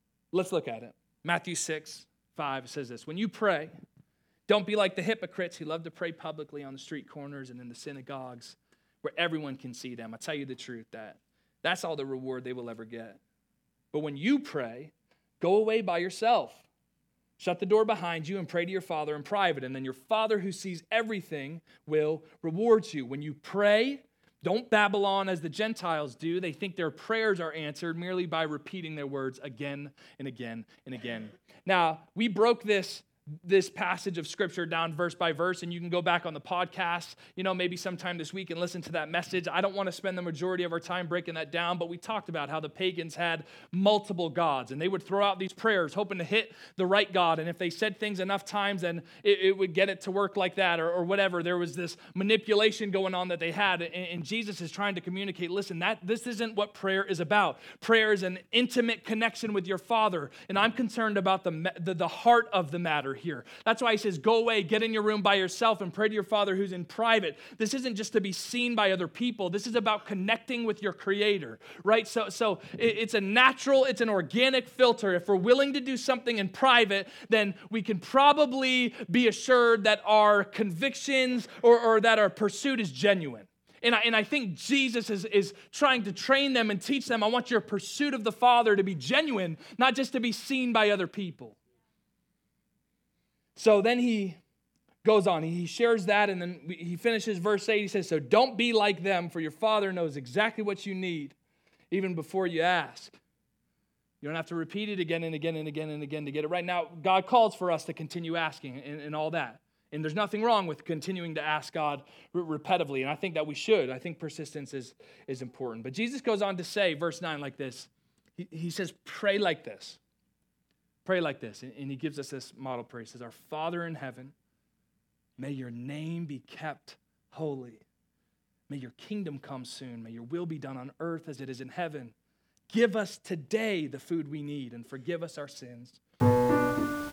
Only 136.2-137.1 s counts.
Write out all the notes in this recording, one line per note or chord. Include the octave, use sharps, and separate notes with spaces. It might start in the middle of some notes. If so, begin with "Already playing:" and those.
B2
D4
D4